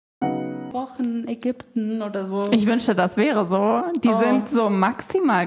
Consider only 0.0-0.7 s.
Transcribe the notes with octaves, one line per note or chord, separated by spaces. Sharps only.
C#3 F#3 B3 D#4 F#5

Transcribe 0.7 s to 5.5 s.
Wochen Ägypten oder so. Ich wünschte, das wäre so. Die Oh. sind so maximal